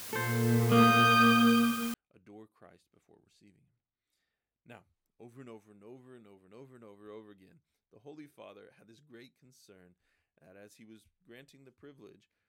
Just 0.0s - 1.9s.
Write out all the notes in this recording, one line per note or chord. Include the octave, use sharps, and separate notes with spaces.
A#2 A4 C5
A#3 D#6 G6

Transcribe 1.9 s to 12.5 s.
adore christ before receiving him now over and over and over and over and over and over and over again the holy father had this great concern that as he was granting the privilege